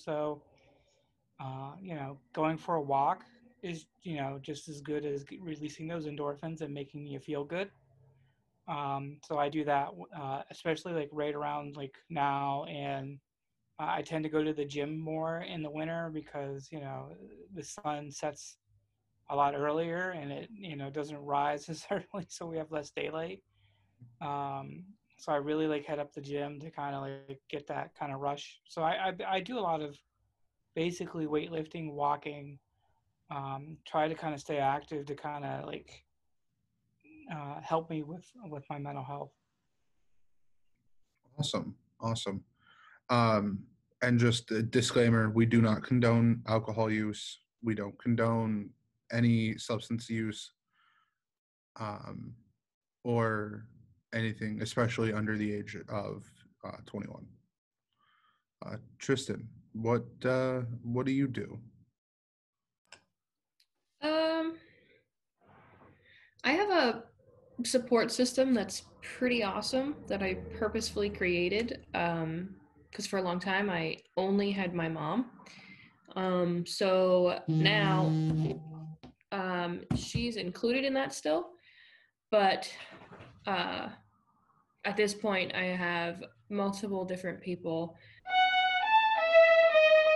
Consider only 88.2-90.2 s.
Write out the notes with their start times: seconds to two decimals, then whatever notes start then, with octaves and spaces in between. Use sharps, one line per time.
88.31 F#5
88.84 A5
89.18 E5
89.72 D#5